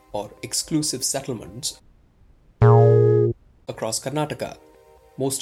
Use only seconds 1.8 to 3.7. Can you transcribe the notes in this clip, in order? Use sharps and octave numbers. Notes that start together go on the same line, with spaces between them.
A#2 G#4